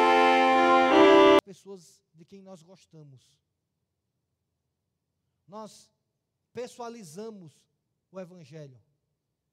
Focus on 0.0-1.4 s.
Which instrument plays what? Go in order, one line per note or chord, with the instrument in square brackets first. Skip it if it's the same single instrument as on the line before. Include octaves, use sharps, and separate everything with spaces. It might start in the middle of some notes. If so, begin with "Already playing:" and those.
Already playing: [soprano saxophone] C4 [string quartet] F4 A4
[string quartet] F4
[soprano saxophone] D4 [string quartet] E4 G4